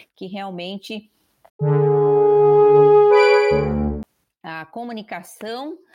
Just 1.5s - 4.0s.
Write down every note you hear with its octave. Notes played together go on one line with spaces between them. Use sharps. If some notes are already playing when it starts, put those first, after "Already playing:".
D3 G#4
B4 C#5 D7
D2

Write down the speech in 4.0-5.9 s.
a comunicação